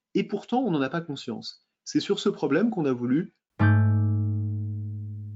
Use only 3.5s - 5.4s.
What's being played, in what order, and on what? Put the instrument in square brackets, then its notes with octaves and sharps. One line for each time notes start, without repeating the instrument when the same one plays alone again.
[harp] G#2 A3 D6 G6